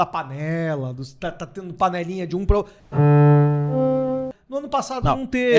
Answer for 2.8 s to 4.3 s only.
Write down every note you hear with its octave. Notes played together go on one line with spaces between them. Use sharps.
D3
C4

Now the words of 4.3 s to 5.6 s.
No ano passado não, Não, teve.